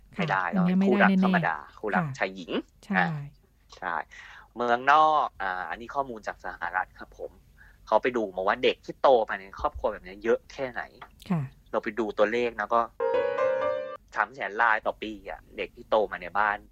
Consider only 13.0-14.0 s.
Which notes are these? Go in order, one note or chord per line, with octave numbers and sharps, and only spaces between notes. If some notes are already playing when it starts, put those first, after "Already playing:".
Already playing: G#4 A#4 C5
B4 C#5
C5 D5
C5 D5